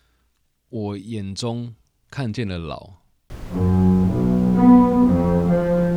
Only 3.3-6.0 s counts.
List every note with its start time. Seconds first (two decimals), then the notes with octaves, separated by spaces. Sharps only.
3.50 F#2
4.07 B1
4.57 B3
5.04 F2
5.51 F3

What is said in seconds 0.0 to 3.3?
我眼中看见的老。